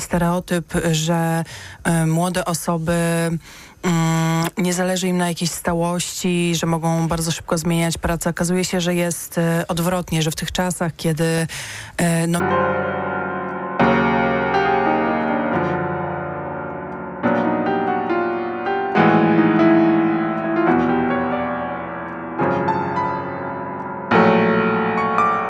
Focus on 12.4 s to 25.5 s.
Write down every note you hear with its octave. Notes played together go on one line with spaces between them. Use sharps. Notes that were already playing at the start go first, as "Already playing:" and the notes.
Already playing: F#1 F#2 D3 G3 F4 F#4
C5
D#2 C#3 F#3
G4
G#4
D#4
D#4
D4
F#1 F#2 D3 F3
A#1 A#2 F#3 B3 D4
D#4
G4
F#4
F4
G4
A#1 A2 E3 G#3 F#4
D#4
E4
E4
F4
F1 E2 B2 F#4
G4
C#5
D5
G#1 F#2 C#3 F3 G#5
A5
B5
A#1 A2 F#3 A3
C#6
D6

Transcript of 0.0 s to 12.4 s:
stereotyp, że e, młode osoby mm, nie zależy im na jakiejś stałości, że mogą bardzo szybko zmieniać pracę. Okazuje się, że jest odwrotnie, że w tych czasach, kiedy no,